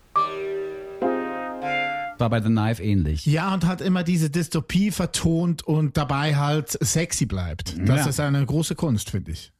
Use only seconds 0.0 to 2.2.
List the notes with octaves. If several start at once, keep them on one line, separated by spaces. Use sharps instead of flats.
D#2 G3 D6
C4 D#4 F4 G#4
D3 F5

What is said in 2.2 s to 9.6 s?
war bei The Knife ähnlich. Ja, und hat immer diese Dystopie vertont und dabei halt sexy bleibt. Das Ja. ist eine große Kunst, finde ich.